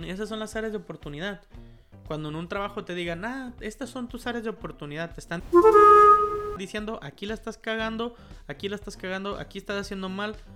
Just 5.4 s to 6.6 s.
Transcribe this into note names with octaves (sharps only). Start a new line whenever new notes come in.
F4
A4
G#4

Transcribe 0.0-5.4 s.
Esas son las áreas de oportunidad. Cuando en un trabajo te digan, ah, estas son tus áreas de oportunidad, te están